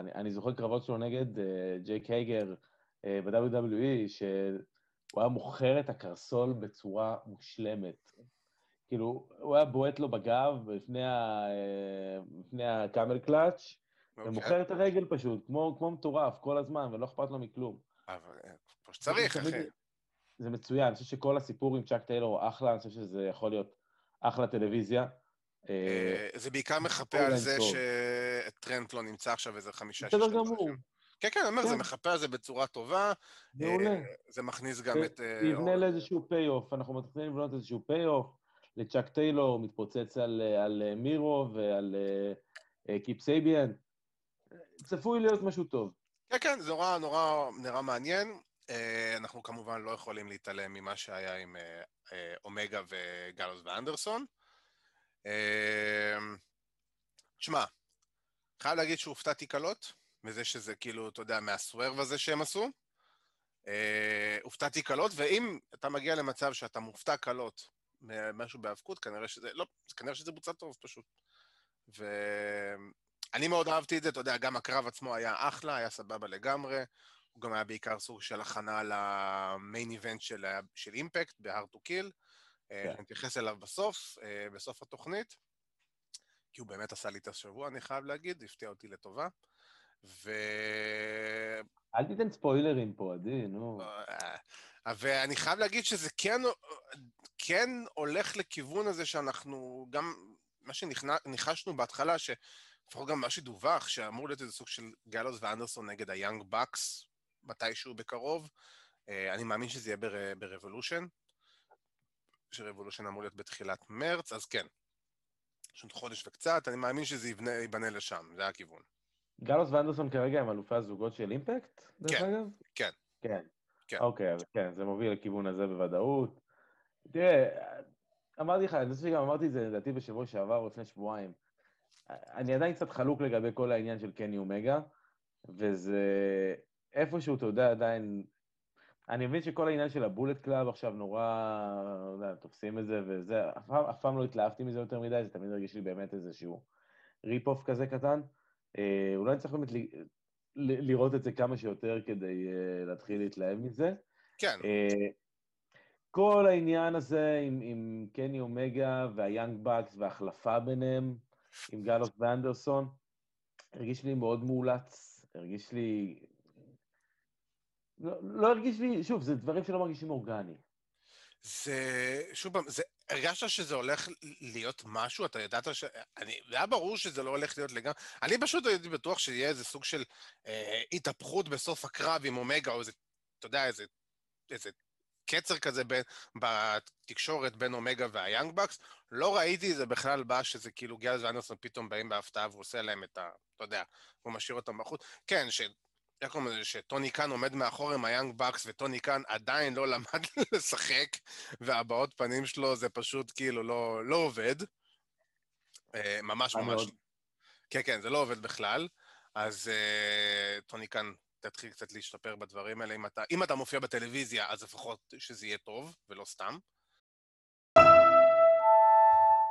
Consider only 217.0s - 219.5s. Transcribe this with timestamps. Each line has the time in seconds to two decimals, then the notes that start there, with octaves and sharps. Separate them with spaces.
217.76 E5 E6 E7
218.62 A5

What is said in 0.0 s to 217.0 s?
אני, אני זוכר קרבות שלו נגד אה, ג'ייק הייגר אה, ב-WWE, שהוא היה מוכר את הקרסול בצורה מושלמת. כאילו, הוא היה בועט לו בגב לפני, ה, uh, לפני הקאמל קלאץ'. ומוכר את הרגל פשוט, כמו, כמו מטורף, כל הזמן, ולא אכפת לו מכלום. אבל כמו שצריך, אחי. זה מצוין, אני חושב שכל הסיפור עם צ'אק טיילור הוא אחלה, אני חושב שזה יכול להיות אחלה טלוויזיה. אה, זה בעיקר מחפה על זה שטרנט לא נמצא עכשיו איזה חמישה, שישה... בסדר גמור. כן, כן, אני אומר, זה כן. מחפה על זה בצורה טובה. מעולה. אה, זה מכניס גם את... אה, יבנה לאיזשהו payoff, אנחנו מתחילים לבנות איזשהו payoff. לצ'אק טיילור מתפוצץ על מירו ועל קיפ סייביאן. צפוי להיות משהו טוב. כן, כן, זה נורא נורא נראה מעניין. אה, אנחנו כמובן לא יכולים להתעלם ממה שהיה עם אה, אה, אומגה וגלוס ואנדרסון. תשמע, חייב להגיד שהופתעתי קלות, מזה שזה כאילו, אתה יודע, מהסוורב הזה שהם עשו. הופתעתי קלות, ואם אתה מגיע למצב שאתה מופתע קלות ממשהו בהאבקות, כנראה שזה, לא, כנראה שזה בוצע טוב פשוט. ו... אני מאוד אהבתי את זה, אתה יודע, גם הקרב עצמו היה אחלה, היה סבבה לגמרי. הוא גם היה בעיקר סוג של הכנה למיין איבנט של, של אימפקט ב-hard to kill. אה, כן. אני אתייחס אליו בסוף, אה, בסוף התוכנית, כי הוא באמת עשה לי את השבוע, אני חייב להגיד, הפתיע אותי לטובה. ו... אל תיתן ספוילרים פה, עדי, נו. אה, ואני חייב להגיד שזה כן, כן הולך לכיוון הזה שאנחנו גם, מה שניחשנו בהתחלה, ש... לפחות גם מה שדווח, שאמור להיות איזה סוג של גלוס ואנדרסון נגד היאנג בקס מתישהו בקרוב. אה, אני מאמין שזה יהיה ברבולושן, שרבולושן אמור להיות בתחילת מרץ, אז כן. יש עוד חודש וקצת, אני מאמין שזה יבנה, ייבנה לשם, זה הכיוון. גלוס ואנדרסון כרגע הם אלופי הזוגות של אימפקט, דרך כן, אגב? כן. כן. כן. אוקיי, אז כן, זה מוביל לכיוון הזה בוודאות. תראה, אמרתי לך, אני חושב שגם אמרתי את זה לדעתי בשבוע שעבר או לפני שבועיים. אני עדיין קצת חלוק לגבי כל העניין של קני אומגה, וזה איפשהו, אתה יודע, עדיין... אני מבין שכל העניין של ה Bullet Club עכשיו נורא, לא יודע, תופסים את זה, וזה, אף אף פעם לא התלהבתי מזה יותר מדי, זה תמיד הרגיש לי באמת איזשהו rip-off כזה קטן. אה, אולי צריך באמת ל, ל, לראות את זה כמה שיותר כדי אה, להתחיל להתלהב מזה. כן. אה, כל העניין הזה עם, עם קני אומגה וה Young Bucks וההחלפה ביניהם, עם גלוס ואנדרסון, הרגיש לי מאוד מאולץ, הרגיש לי... לא, לא הרגיש לי, שוב, זה דברים שלא מרגישים אורגני. זה, שוב פעם, זה, הרגשת שזה הולך להיות משהו? אתה ידעת ש... אני, זה היה ברור שזה לא הולך להיות לגמרי. אני פשוט הייתי בטוח שיהיה איזה סוג של אה, התהפכות בסוף הקרב עם אומגה, או איזה, אתה יודע, איזה, איזה קצר כזה בין, בתקשורת בין אומגה והיאנג בקס. לא ראיתי את זה בכלל בא שזה כאילו גיאלס ואנדרסון פתאום באים בהפתעה והוא עושה להם את ה... אתה יודע, הוא משאיר אותם בחוץ. כן, ש... איך קוראים לזה? שטוני קאן עומד מאחור עם ה Young Bucks, וטוני קאן עדיין לא למד לשחק, והבעות פנים שלו זה פשוט כאילו לא, לא עובד. אה, ממש ממש... כן, כן, זה לא עובד בכלל. אז אה, טוני קאן תתחיל קצת להשתפר בדברים האלה. אם אתה, אם אתה מופיע בטלוויזיה, אז לפחות שזה יהיה טוב, ולא סתם.